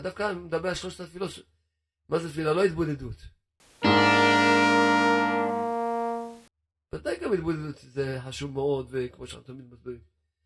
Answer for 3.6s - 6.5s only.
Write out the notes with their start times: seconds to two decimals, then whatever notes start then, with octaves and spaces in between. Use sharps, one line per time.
3.84 G#2 G#3 A#3 D4 A#4